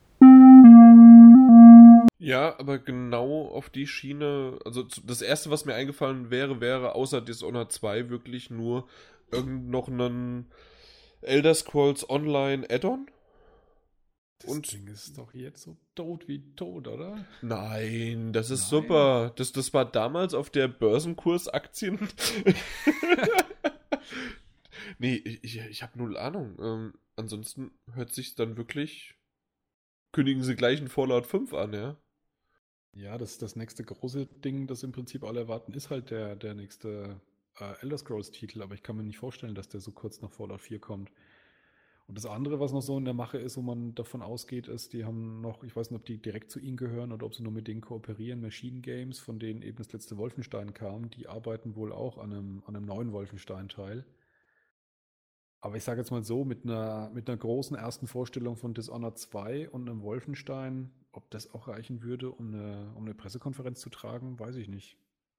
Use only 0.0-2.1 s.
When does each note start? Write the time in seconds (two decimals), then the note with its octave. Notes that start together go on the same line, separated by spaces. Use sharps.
0.21 C4
0.64 A#3
1.35 C4
1.49 A#3